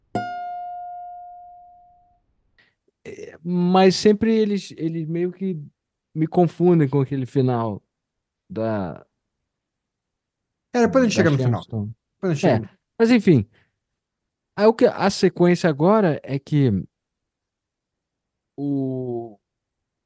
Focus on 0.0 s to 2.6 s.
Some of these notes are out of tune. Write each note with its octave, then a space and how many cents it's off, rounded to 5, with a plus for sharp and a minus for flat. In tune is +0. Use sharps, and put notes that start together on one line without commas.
F5 +30